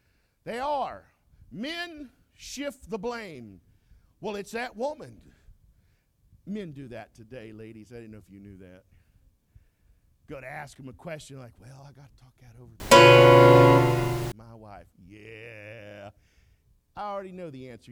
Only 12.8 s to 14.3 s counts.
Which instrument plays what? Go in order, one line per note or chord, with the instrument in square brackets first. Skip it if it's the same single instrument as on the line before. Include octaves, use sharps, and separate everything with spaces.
[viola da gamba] B2 D3 F4 [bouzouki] C#4 B4